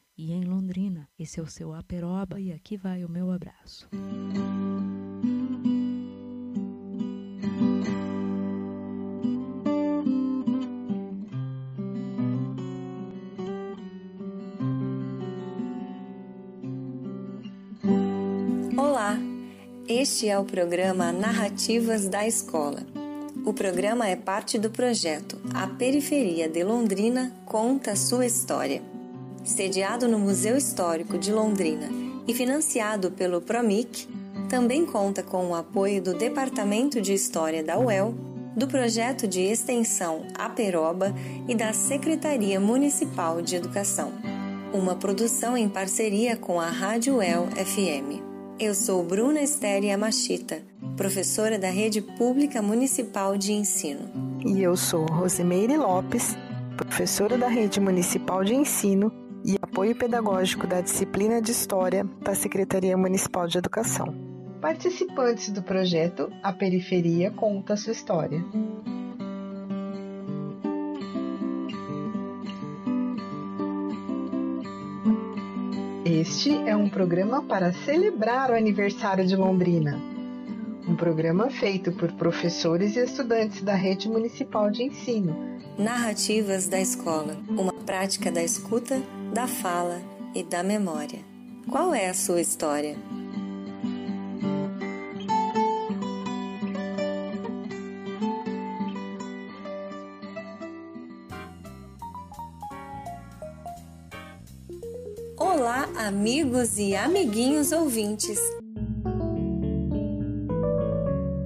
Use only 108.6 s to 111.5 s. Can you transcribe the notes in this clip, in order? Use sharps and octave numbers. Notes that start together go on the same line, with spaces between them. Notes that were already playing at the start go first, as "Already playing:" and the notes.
Already playing: A3
B1 A2 G#3
B1 A2 G#3 F#4
E4
D2 C#3 F#3 A3
D2 C#3 F#3 A3
B1 A2 G#3 D4
B1 A2 G#3
A1 G#2 E3 A3 B4
D5
A1 G#2 E3 A3 C#5
D5
D2 C#3 F#3 C#5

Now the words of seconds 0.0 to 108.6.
e em Londrina. Esse é o seu Aperoba e aqui vai o meu abraço. Este é o programa Narrativas da Escola. O programa é parte do projeto A Periferia de Londrina Conta Sua História. Sediado no Museu Histórico de Londrina e financiado pelo PROMIC, também conta com o apoio do Departamento de História da UEL, do projeto de extensão Aperoba e da Secretaria Municipal de Educação. Uma produção em parceria com a Rádio UEL FM. Eu sou Bruna Estéria Machita, professora da Rede Pública Municipal de Ensino. E eu sou Rosimeire Lopes, professora da Rede Municipal de Ensino e apoio pedagógico da disciplina de História da Secretaria Municipal de Educação. Participantes do projeto A Periferia Conta Sua História. Este é um programa para celebrar o aniversário de Londrina. Um programa feito por professores e estudantes da Rede Municipal de Ensino. Narrativas da Escola uma prática da escuta, da fala e da memória. Qual é a sua história? Amigos e amiguinhos ouvintes.